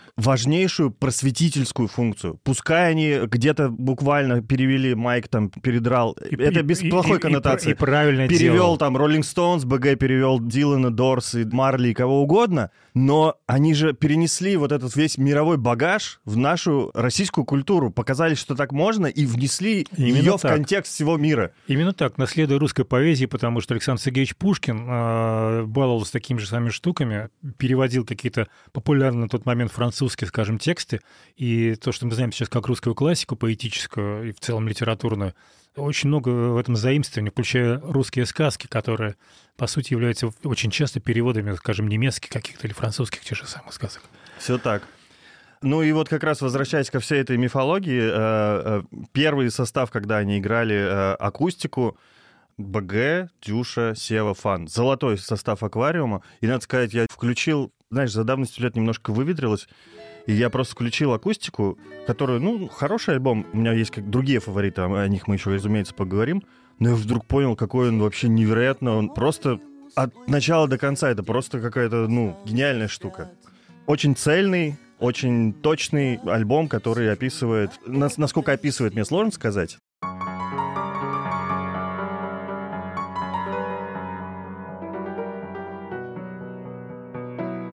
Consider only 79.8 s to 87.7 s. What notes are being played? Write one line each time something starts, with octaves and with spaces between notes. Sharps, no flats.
F#2 C#6
C#6
F#2
B5
C#3
A#5
G3 D6
C#6
C#3
D6
F#2
C#6
F#2 D6
F#2
G3
G3
G3
F#2
F#2 C#6
B5
F#2
A#5
G3
B4
G3
F#2
F#2
G3
F#2
E4
G3 F#4
G4
G3 A#4
F#2
G4
G3
B2 F#4
F#3
B2
B2
B2
B2
F#3 E4